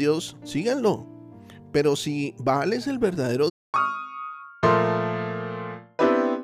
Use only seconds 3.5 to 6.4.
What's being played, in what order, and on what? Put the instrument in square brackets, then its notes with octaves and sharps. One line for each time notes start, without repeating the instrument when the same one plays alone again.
[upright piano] C#6 D#6 F6
A#2 F3 A3 A#4 C6
B3 C4 D4 E4 G4 B4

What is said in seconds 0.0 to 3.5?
Dios, síganlo. Pero si Baal es el verdadero